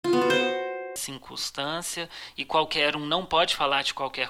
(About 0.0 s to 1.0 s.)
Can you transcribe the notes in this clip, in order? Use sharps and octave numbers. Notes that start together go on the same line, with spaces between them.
F4
B3
F#4
C5